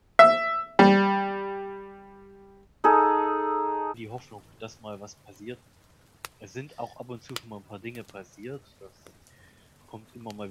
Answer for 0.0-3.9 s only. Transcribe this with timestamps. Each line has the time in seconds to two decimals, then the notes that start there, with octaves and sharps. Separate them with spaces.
0.19 E5
0.79 G3
2.84 D#4 G#4 A4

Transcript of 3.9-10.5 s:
die Hoffnung, dass mal was passiert. Es sind auch ab und zu schon mal ein paar Dinge passiert. Das kommt immer mal